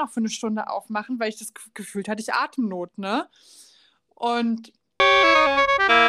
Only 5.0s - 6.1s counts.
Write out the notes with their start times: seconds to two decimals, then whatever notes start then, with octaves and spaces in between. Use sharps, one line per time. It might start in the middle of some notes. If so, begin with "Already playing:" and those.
Already playing: G4 C#5
5.23 E4
5.35 D#4
5.46 C#4
5.57 C#5
5.67 C#5
5.79 G4
5.89 A#3 E4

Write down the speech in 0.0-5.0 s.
noch für eine Stunde aufmachen, weil ich das gefühlt hatte, ich Atemnot, ne? Und